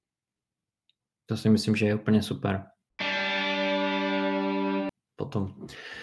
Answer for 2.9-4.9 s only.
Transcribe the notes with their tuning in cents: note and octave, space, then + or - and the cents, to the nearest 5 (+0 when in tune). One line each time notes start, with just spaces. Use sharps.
G3 +0 D4 -25